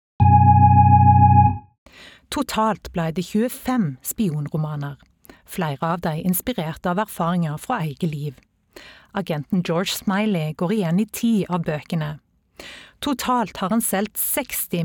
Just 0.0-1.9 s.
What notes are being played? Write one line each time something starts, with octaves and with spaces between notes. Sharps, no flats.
F#2 B2 G#5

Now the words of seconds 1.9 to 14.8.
Totalt ble det 25 spionromaner, flere av dem inspirert av erfaringer fra eget liv. Agenten George Smiley går igjen i ti av bøkene. Totalt har han solgt 60